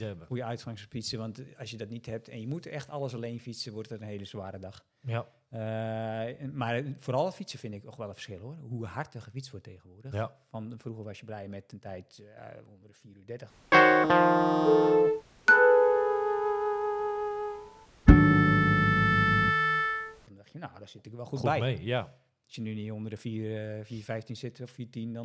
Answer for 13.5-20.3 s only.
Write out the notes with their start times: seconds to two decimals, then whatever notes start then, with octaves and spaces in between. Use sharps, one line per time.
13.72 D#3 F#4 C5 C#5
14.10 F3
14.65 A4
15.48 G#4 A4 B4 F#6
18.08 A1 G#2 D#3 F#3 D4 A4